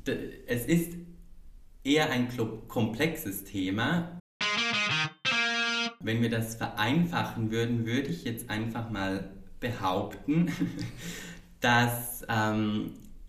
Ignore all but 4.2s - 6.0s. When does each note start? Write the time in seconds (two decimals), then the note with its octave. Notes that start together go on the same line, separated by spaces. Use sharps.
4.42 G#3
4.58 A#3
4.74 G#3
4.91 D#3
5.26 C4
5.32 A#3